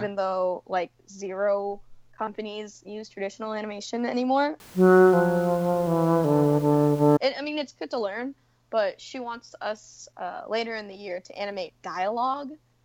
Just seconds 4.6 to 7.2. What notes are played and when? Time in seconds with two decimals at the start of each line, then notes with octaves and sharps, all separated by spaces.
4.76 F#3
5.13 F3
5.87 E3
6.24 D3
6.61 D3
6.98 D3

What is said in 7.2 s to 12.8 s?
It, I mean, it's good to learn, but she wants us uh, later in the year to animate dialogue